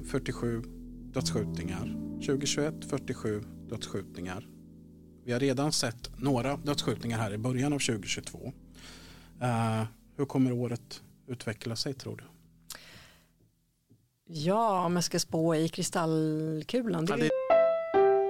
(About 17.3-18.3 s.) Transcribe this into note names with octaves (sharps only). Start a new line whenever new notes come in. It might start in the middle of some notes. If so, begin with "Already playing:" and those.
Already playing: C5
E5
G4